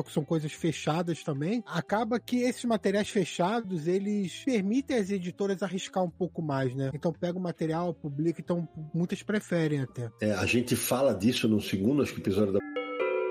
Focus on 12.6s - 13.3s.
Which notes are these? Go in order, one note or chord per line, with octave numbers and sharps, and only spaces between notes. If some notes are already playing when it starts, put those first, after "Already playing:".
Already playing: D4
B4
F#4 A4 C5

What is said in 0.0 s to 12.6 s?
que são coisas fechadas também. Acaba que esses materiais fechados, eles permitem às editoras arriscar um pouco mais, né? Então pega o material, publica, então muitas preferem até. É, a gente fala disso no segundo, acho que episódio da